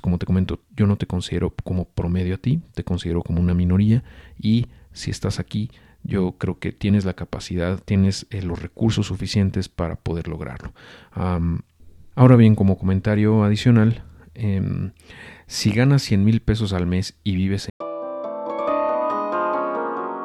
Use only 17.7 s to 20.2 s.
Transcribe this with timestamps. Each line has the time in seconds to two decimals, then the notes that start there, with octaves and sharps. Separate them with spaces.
17.80 E3 D5
18.02 C4
18.24 A3
18.46 E3 C#5
18.59 D5
18.67 D4 D#5
18.89 B3
19.10 G#3 D#5
19.32 F3
19.53 C#4
19.75 A#3
19.97 F#3